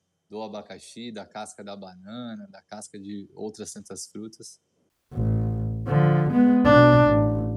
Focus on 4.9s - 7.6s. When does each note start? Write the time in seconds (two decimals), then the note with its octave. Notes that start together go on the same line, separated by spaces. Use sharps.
5.13 A1
5.87 D3 F3
6.30 G#3 B3
6.64 B2 D4
7.06 A1